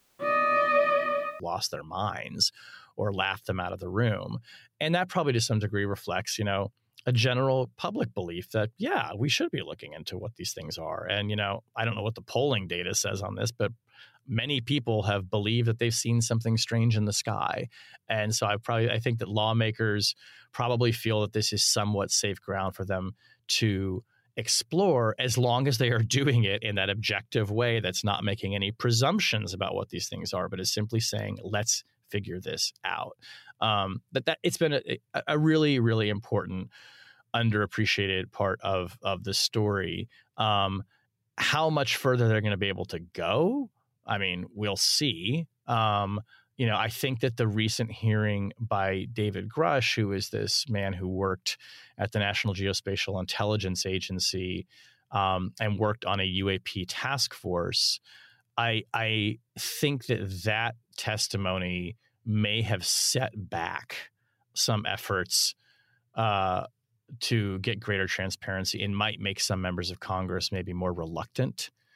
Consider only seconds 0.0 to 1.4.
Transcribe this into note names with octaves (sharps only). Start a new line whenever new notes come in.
D5 D#5